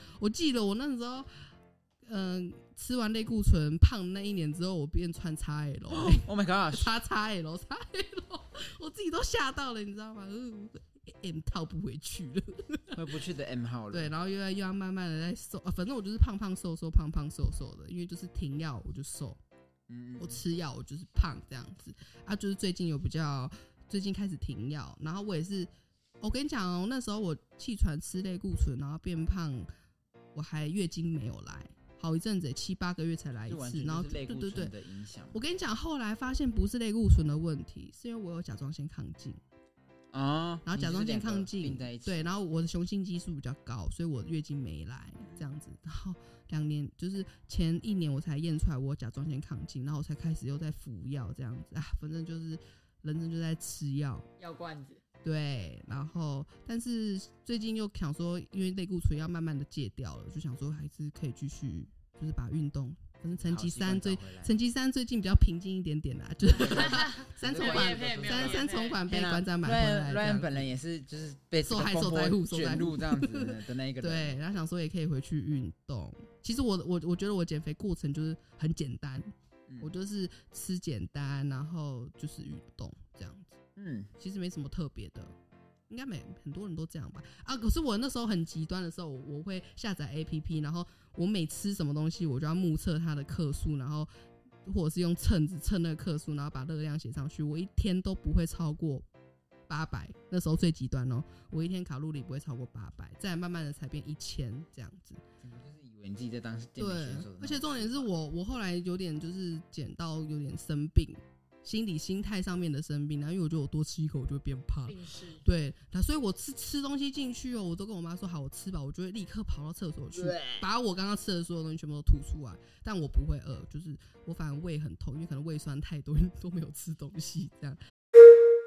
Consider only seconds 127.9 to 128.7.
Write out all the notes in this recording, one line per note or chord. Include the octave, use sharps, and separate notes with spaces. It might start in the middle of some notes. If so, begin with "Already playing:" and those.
A#4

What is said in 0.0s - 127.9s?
我记得我那时候。嗯，吃完类固醇胖那一年之后，我变穿 XL，，Oh my god，叉 XL，XL，我自己都吓到了，你知道吗？嗯 M 套不回去了。回不去的 M 号了，对，然后又要又要慢慢的在瘦啊，反正我就是胖胖瘦瘦胖胖瘦瘦的，因为就是停药我就瘦，嗯，嗯，我吃药我就是胖这样子啊。就是最近有比较，最近开始停药，然后我也是，我跟你讲哦，那时候我气喘吃类固醇，然后变胖，我还月经没有来，好一阵子，七八个月才来一次，然后对对对，我跟你讲，后来发现不是类固醇的问题，是因为我有甲状腺亢进。啊，然后甲状腺亢进在一，起，对，然后我的雄性激素比较高，所以我月经没来这样子。然后两年就是前一年我才验出来我甲状腺亢进，然后我才开始又在服药这样子啊，反正就是人生就在吃药。药罐子，对，然后但是最近又想说，因为类固醇要慢慢的戒掉了，就想说还是可以继续，就是把运动。反正成吉三最成吉三最近比较平静一点点啦，就是 三重有馆业配没有业配三三重款被馆长买回来 Ryan，本人也是就是被受害受灾户受灾户卷入这样子 的那一个人， 对，然后想说也可以回去运动。其实我我我觉得我减肥过程就是很简单，嗯我就是吃简单，然后就是运动这样子，嗯，其实没什么特别的。应该每很多人都这样吧？啊，可是我那时候很极端的时候，我我会下载 A P P，然后 我每吃什么东西，我就要目测它的克数，然后或者是用秤子称那个克数，然后把热量写上去。我一天都不会超过八百，那时候最极端哦，我一天卡路里不会超过八百，再慢慢的才变一千这样子。对而且重点是我我后来有点就是减到有点生病，心理心态上面的生病，然后因为我觉得我多吃一口我就会变胖。对，那所以我吃吃东西进去哦，我都跟我妈说好，我吃饱，我就会立刻跑到厕所去，把我刚刚吃的所有东西全部都吐出来。但我不会饿，就是我反而胃很痛，因为可能胃酸太多，都没有吃东西这样。